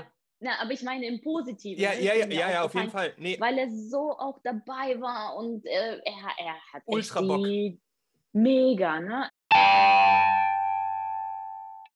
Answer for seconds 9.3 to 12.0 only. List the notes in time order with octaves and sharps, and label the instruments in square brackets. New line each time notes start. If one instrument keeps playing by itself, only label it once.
[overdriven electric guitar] G5 A5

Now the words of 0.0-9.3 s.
Mhm. Na, aber ich meine im Positiven. Ja, ja, ja, ja, ja, auf jeden Fall. Nee. Weil er so auch dabei war und äh, er, er hat Ultra. Die, mega, ne?